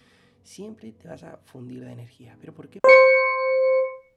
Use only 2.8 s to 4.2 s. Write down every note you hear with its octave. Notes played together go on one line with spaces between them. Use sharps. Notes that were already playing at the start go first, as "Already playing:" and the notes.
C5 C#7